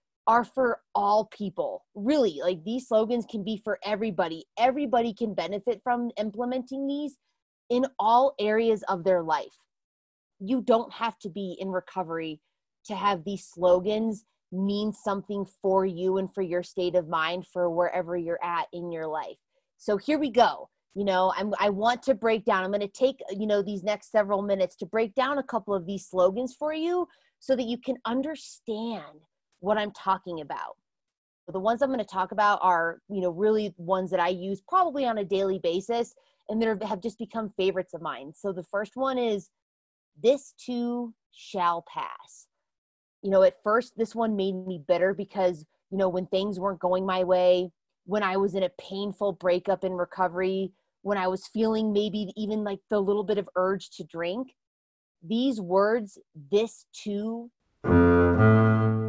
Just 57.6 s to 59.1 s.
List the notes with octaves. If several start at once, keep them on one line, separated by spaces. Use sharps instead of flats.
F2
A2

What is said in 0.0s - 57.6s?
are for all people. Really, like these slogans can be for everybody. Everybody can benefit from implementing these in all areas of their life. You don't have to be in recovery to have these slogans mean something for you and for your state of mind for wherever you're at in your life. So here we go. You know, I'm I want to break down. I'm going to take, you know, these next several minutes to break down a couple of these slogans for you so that you can understand what I'm talking about. The ones I'm going to talk about are, you know, really ones that I use probably on a daily basis and that have just become favorites of mine. So the first one is this too shall pass. You know, at first this one made me bitter because, you know, when things weren't going my way, when I was in a painful breakup in recovery, when I was feeling maybe even like the little bit of urge to drink, these words, this too